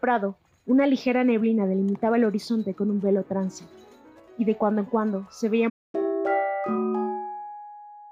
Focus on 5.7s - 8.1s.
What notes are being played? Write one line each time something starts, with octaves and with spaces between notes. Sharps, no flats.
E4 G4 E5
D5 G5 F6 B6
A3 F#4 D#6
G#5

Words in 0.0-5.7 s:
prado, una ligera neblina delimitaba el horizonte con un velo trance, y de cuando en cuando se veían